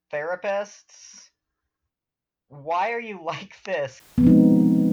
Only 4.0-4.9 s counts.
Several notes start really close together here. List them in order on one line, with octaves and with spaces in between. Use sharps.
B3 F3 C4 D#4 G#3